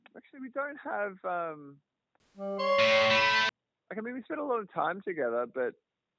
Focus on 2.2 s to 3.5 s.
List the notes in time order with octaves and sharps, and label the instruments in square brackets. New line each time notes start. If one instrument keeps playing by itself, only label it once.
[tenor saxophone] G3
[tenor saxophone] C#5 [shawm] C6
[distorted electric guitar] A2
[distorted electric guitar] A3 [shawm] B5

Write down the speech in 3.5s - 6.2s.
like I mean we spent a lot of time together, but